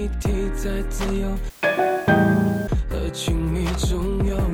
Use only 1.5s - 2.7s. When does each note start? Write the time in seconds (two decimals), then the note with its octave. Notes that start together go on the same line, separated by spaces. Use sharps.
1.63 D5 G#6 D#7
1.77 F#4 F#5
2.07 E2 A2 G3 D#5 G5 G6